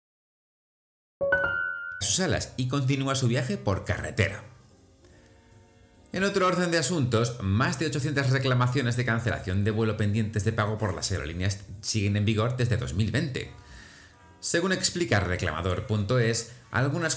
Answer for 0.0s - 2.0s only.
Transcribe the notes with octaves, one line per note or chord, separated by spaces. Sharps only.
C#5
F#6
F6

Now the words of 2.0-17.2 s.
sus alas y continúa su viaje por carretera. En otro orden de asuntos, más de 800 reclamaciones de cancelación de vuelo pendientes de pago por las aerolíneas siguen en vigor desde 2020. Según explica reclamador.es, algunas